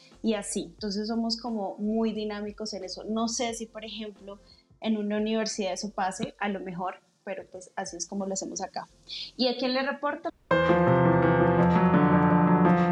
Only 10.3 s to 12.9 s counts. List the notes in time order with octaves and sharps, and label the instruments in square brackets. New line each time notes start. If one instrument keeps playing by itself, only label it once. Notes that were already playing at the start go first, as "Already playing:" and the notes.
[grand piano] E2 C5
F3
C3
E2
E2
F3
F2
F#3
D3
F2
F2
F#3
F3